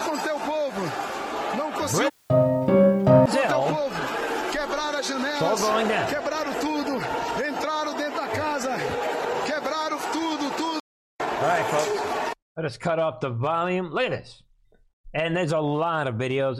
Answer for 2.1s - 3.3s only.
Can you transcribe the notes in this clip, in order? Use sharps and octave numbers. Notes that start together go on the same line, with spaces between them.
C3 D#5
G3 C#5
C3 D#5